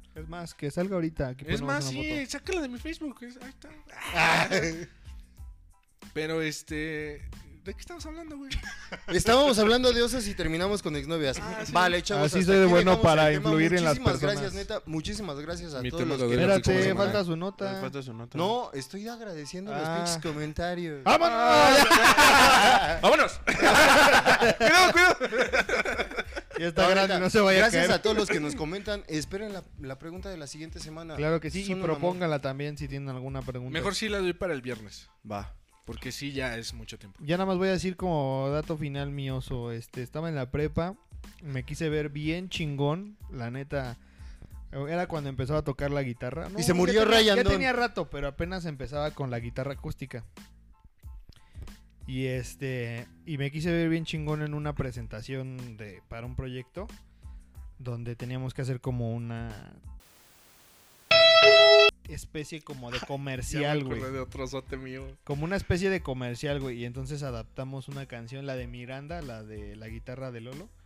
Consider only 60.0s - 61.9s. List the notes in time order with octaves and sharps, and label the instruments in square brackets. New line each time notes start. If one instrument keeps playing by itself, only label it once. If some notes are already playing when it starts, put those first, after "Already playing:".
[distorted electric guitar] E5
[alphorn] G#4 [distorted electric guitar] E5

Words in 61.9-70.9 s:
especie como de comercial, güey. de otro sote mío. Como una especie de comercial, güey. Y entonces adaptamos una canción, la de Miranda, la de la guitarra de Lolo.